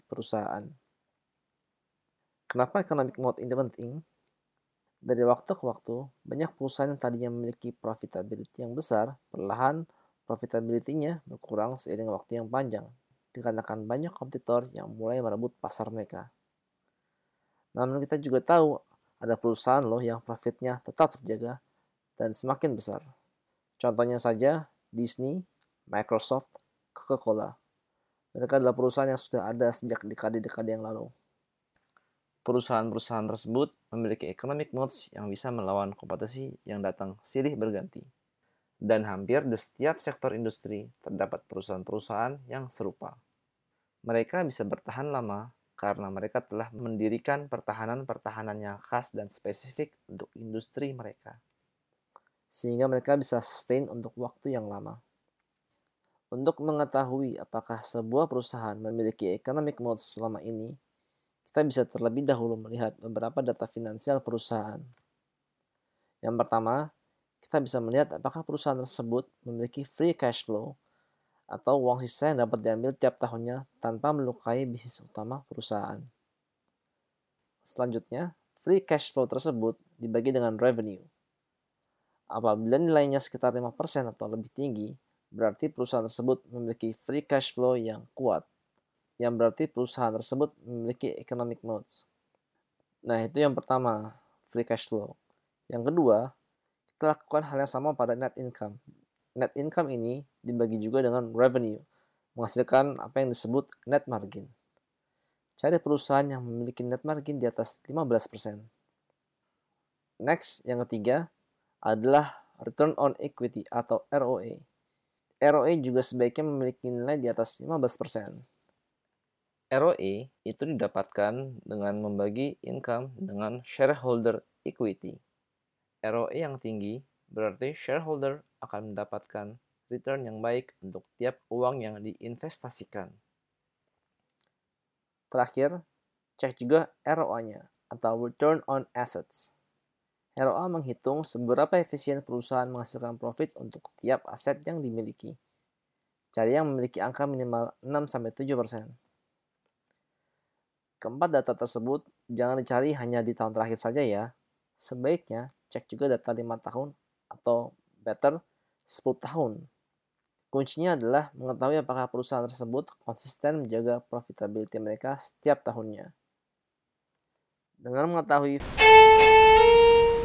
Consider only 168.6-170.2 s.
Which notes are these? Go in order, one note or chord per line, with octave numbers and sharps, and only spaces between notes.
A4
A4
A#4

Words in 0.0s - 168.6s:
perusahaan. Kenapa economic mode ini penting? Dari waktu ke waktu, banyak perusahaan yang tadinya memiliki profitability yang besar, perlahan profitability-nya berkurang seiring waktu yang panjang dikarenakan banyak kompetitor yang mulai merebut pasar mereka. Namun kita juga tahu ada perusahaan loh yang profitnya tetap terjaga dan semakin besar. Contohnya saja Disney, Microsoft, Coca-Cola. Mereka adalah perusahaan yang sudah ada sejak dekade-dekade yang lalu. Perusahaan-perusahaan tersebut memiliki economic modes yang bisa melawan kompetisi yang datang silih berganti. Dan hampir di setiap sektor industri terdapat perusahaan-perusahaan yang serupa. Mereka bisa bertahan lama karena mereka telah mendirikan pertahanan-pertahanan yang khas dan spesifik untuk industri mereka. Sehingga mereka bisa sustain untuk waktu yang lama. Untuk mengetahui apakah sebuah perusahaan memiliki economic mode selama ini, kita bisa terlebih dahulu melihat beberapa data finansial perusahaan. Yang pertama, kita bisa melihat apakah perusahaan tersebut memiliki free cash flow atau uang sisa yang dapat diambil tiap tahunnya tanpa melukai bisnis utama perusahaan. Selanjutnya, free cash flow tersebut dibagi dengan revenue. Apabila nilainya sekitar 5% atau lebih tinggi, berarti perusahaan tersebut memiliki free cash flow yang kuat, yang berarti perusahaan tersebut memiliki economic modes. Nah, itu yang pertama, free cash flow. Yang kedua, kita lakukan hal yang sama pada net income. Net income ini dibagi juga dengan revenue, menghasilkan apa yang disebut net margin. Cari perusahaan yang memiliki net margin di atas 15%. Next, yang ketiga adalah return on equity atau ROE. ROE juga sebaiknya memiliki nilai di atas 15%. ROE itu didapatkan dengan membagi income dengan shareholder equity. ROE yang tinggi berarti shareholder akan mendapatkan return yang baik untuk tiap uang yang diinvestasikan. Terakhir, cek juga ROA-nya atau Return on Assets. ROA menghitung seberapa efisien perusahaan menghasilkan profit untuk tiap aset yang dimiliki. Cari yang memiliki angka minimal 6-7%. Keempat data tersebut jangan dicari hanya di tahun terakhir saja ya. Sebaiknya cek juga data 5 tahun atau better 10 tahun. Kuncinya adalah mengetahui apakah perusahaan tersebut konsisten menjaga profitability mereka setiap tahunnya. Dengan mengetahui